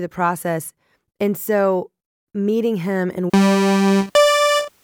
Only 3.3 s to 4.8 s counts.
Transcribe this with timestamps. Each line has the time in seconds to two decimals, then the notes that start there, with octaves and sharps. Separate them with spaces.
3.33 G3
4.15 D5